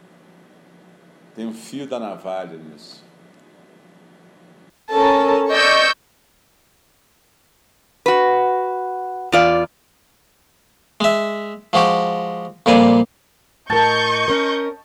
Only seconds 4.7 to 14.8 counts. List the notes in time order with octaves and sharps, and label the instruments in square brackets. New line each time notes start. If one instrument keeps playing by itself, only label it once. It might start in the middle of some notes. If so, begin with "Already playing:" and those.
[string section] C#4 A4 A#4 A5
D5 D#5 C#6 E6 G6
[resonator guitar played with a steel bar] F#4 B4
E2 F4 D5
[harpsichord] G#3 E5
F3 G#3 F#4 G4
F2 A#2 G3 G#5
[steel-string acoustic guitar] A2 A#4 [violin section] D#5 C#6 G6 [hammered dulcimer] A5
[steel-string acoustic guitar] C#4 A#4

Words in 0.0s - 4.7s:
Tem um fio da navalha nisso.